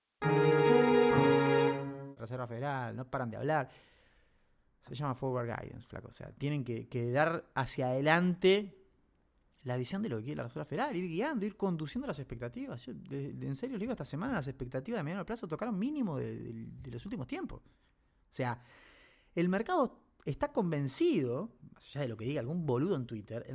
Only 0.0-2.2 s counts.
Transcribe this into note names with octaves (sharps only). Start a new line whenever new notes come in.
D3 D#3 G#4 A#4
B3
C#3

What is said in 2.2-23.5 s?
Reserva Federal, no paran de hablar. Se llama forward guidance, flaco. O sea, tienen que, dar hacia adelante la visión de lo que quiere la Reserva Federal, ir guiando, ir conduciendo las expectativas. Yo, en serio, digo, esta semana las expectativas de mediano plazo tocaron mínimo de, los últimos tiempos. O sea, el mercado está convencido, más allá de lo que diga algún boludo en Twitter, el